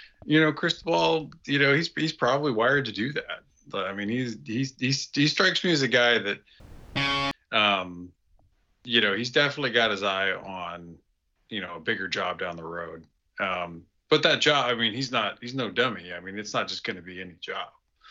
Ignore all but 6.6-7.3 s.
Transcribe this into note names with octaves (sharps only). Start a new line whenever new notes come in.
C#3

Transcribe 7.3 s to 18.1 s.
um, you know, he's definitely got his eye on, you know, a bigger job down the road. Um, but that job, I mean, he's not, he's no dummy. I mean, it's not just going to be any job.